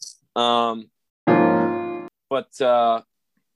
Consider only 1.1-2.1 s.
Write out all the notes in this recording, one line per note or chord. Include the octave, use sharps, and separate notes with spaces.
G#2 F3 A#3 C#4 F4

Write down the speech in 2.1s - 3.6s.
but uh,